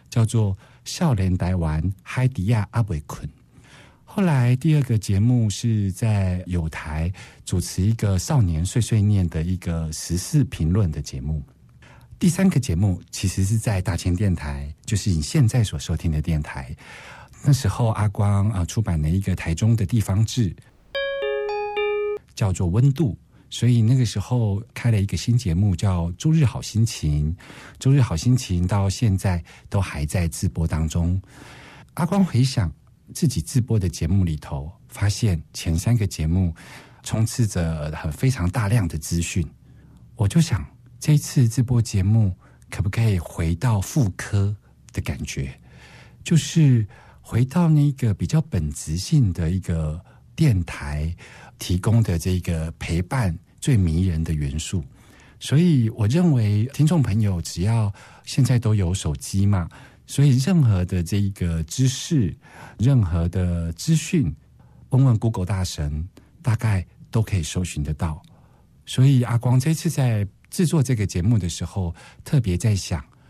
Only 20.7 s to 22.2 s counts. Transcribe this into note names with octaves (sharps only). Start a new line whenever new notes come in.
C#5
G#4
G#5
G#4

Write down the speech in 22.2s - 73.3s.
叫做《温度》，所以那个时候开了一个新节目叫《周日好心情》，《周日好心情》到现在都还在直播当中。阿光回想自己自播的节目里头，发现前三个节目充斥着很非常大量的资讯。我就想，这次自播节目可不可以回到妇科的感觉，就是回到那个比较本质性的一个电台提供的这个陪伴最迷人的元素。所以，我认为听众朋友只要现在都有手机嘛。所以，任何的这一个知识，任何的资讯，问问 Google 大神，大概都可以搜寻得到。所以，阿光这次在制作这个节目的时候，特别在想，